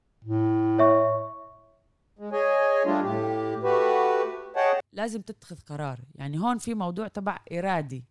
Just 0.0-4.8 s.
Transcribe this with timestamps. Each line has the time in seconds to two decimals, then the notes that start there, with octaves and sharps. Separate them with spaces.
0.25 A2
0.79 C#5 E5 C#6
2.19 G#3
2.32 G#4 C#5 D#5 G#5
2.85 G3 A3 D4 F4
3.03 A2 G4
3.63 A3 F#4 G4 B4
4.56 G#4 C#5 D#5 F#5 G5 A5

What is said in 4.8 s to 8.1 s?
لازم تتخذ قرار. يعني هون في موضوع تبع إرادي.